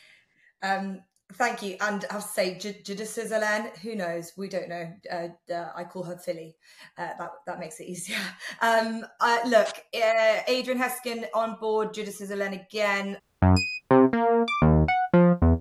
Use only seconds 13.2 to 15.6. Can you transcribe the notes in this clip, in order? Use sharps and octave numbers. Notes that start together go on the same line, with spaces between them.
F#2
D#7
C3
A#3
D6
D#2
F#5
F3
E2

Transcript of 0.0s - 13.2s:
Um, Thank you. And I have to say, Judisus Alain, who knows? We don't know. Uh, uh, I call her Philly. Uh, that that makes it easier. Um, look, uh, Adrian Heskin on board Judisus Alain again.